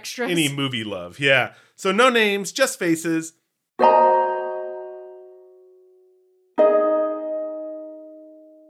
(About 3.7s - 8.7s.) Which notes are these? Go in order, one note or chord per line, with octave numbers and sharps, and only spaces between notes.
F#4 C5 D#5 A#5
D#4 G#4 D#5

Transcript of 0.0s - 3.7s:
any movie love. Yeah. So no names, just faces.